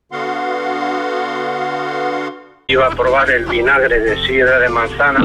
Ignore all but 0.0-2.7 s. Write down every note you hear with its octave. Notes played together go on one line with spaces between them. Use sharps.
D3 B3 F#4 F5 F#5 C6